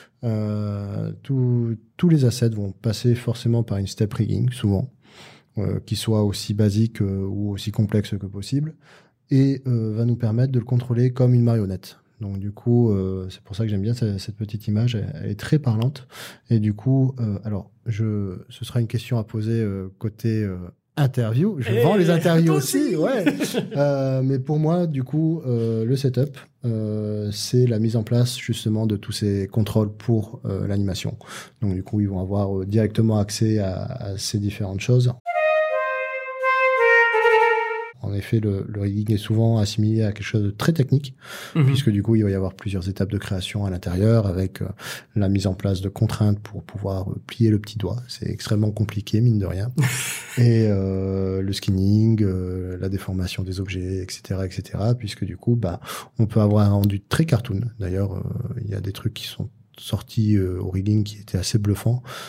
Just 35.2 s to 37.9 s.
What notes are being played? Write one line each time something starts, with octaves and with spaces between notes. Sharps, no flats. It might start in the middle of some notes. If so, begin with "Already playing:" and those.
F5
D#5
C5
C5
A#4
A4
A#4
A4
A#4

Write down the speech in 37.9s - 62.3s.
En effet, le, le rigging est souvent assimilé à quelque chose de très technique, Mhm. puisque du coup, il va y avoir plusieurs étapes de création à l'intérieur, avec la mise en place de contraintes pour pouvoir plier le petit doigt. C'est extrêmement compliqué, mine de rien. Et le skinning, la déformation des objets, etc., etc. Puisque du coup, bah, on peut avoir un rendu très cartoon. D'ailleurs, il y a des trucs qui sont sortis euh, au rigging qui étaient assez bluffants.